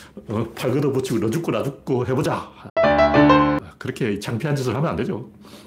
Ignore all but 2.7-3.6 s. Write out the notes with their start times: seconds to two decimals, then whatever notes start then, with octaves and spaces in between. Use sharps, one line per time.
2.77 E5
2.83 D2 D5
2.98 E5
3.14 D3 D5
3.29 C5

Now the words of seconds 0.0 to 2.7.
어, 팔 걷어 붙이고 너 죽고 나 죽고 해보자.